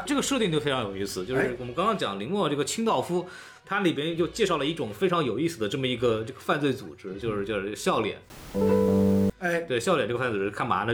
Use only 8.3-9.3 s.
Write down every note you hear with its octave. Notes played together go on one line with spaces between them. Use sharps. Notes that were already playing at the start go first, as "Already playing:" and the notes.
G2 B4
A4
B4
G2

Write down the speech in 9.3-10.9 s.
哎，对，笑脸这个犯罪组织干嘛呢？